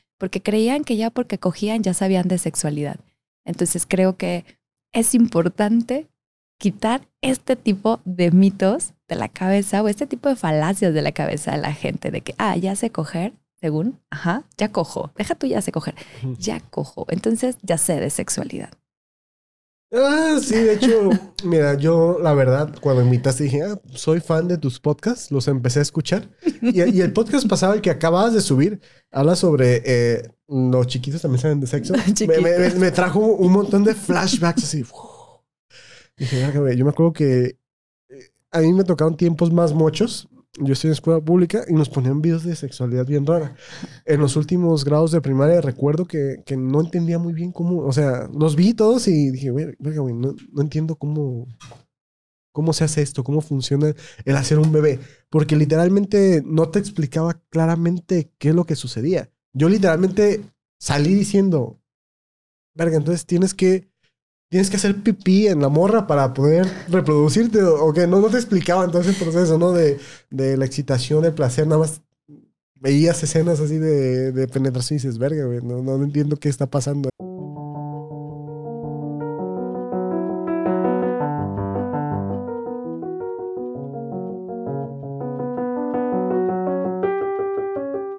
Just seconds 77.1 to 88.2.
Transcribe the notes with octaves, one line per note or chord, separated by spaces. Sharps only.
F#3
D3
D3
D3
A#4
D3
D3
A#4
A#3
D3
D4
A#4
F#3
B3
B3
F#3
E4
F#3
E4
F#3
B3
B3
D3
G2
G2
B3
D3
G2
B3
A#4
B3
E3
F#4
A#4
F#4
B3
C#3
A#3
F#3
F#3
A#3
C#3
C#3
C#3
B3
B3
B3
D4
B3
F#3
F#4
F#3
C#4
F#3
G4
G4
G4
G4
C#4
G4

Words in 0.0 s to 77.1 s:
porque creían que ya porque cogían ya sabían de sexualidad. Entonces creo que es importante quitar este tipo de mitos de la cabeza o este tipo de falacias de la cabeza de la gente de que, ah, ya sé coger, según, ajá, ya cojo, deja tú ya sé coger, ya cojo, entonces ya sé de sexualidad. Ah, sí, de hecho, mira, yo la verdad, cuando invitaste dije, ah, soy fan de tus podcasts, los empecé a escuchar. Y, el podcast pasado, el que acabas de subir, habla sobre eh, los chiquitos también saben de sexo. Me, trajo un montón de flashbacks así. Dije, yo me acuerdo que eh, a mí me tocaron tiempos más mochos yo estoy en escuela pública y nos ponían videos de sexualidad bien rara. En los últimos grados de primaria recuerdo que, que no entendía muy bien cómo, o sea, los vi todos y dije, güey, no, no entiendo cómo, cómo se hace esto, cómo funciona el hacer un bebé. Porque literalmente no te explicaba claramente qué es lo que sucedía. Yo literalmente salí diciendo, verga, entonces tienes que tienes que hacer pipí en la morra para poder reproducirte o, que no, te explicaba entonces el proceso, ¿no? De, la excitación, del placer, nada más veías escenas así de, penetración y dices, verga, güey, no, no, entiendo qué está pasando